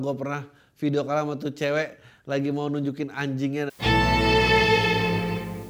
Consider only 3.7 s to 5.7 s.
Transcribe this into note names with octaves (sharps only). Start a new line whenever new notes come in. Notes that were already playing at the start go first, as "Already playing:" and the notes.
B1 A2 E3 A4
A1 G#2 F3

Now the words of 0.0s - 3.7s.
Gue pernah video call sama tuh cewek lagi mau nunjukin anjingnya.